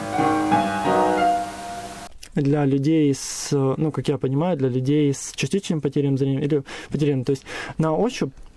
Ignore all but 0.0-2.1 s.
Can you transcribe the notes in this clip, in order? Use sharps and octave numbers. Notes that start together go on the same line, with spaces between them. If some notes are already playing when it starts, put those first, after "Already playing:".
Already playing: G#1
F#5
G#2 D#3 G5
G2 G#5
D#3 F#3 B3 D#4 A#5
F5